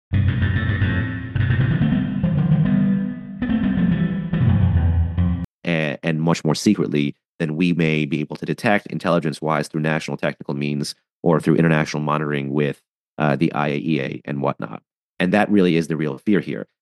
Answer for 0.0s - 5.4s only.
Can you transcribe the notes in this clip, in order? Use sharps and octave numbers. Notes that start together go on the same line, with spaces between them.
G2 B2
F2 A2
E2 G2
A2
G2
F2 A2
A2
G2 B2
A2 C3
C3 E3
D3 F3
A3 C4
G3 B3
E3 G3
D3 F3
E3 G3
G3 B3
B3
A3 C4
G3 B3
F3 A3
E3 G3
E3 G3
B2
F2 A2
F2
E2
F2